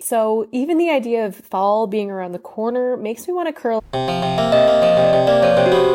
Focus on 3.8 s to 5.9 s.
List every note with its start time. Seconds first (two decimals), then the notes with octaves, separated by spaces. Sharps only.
3.94 C3
4.08 F3
4.22 C3
4.38 A#3 E5
4.52 C3 D#5
4.67 A#3 D#5
4.82 F3 D#5
4.97 C3
5.05 D5
5.13 C3
5.27 A#3 D5
5.42 F3 C#5
5.57 C3 C5
5.66 F#4
5.72 B3 G4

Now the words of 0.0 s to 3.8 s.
So even the idea of fall being around the corner makes me want to curl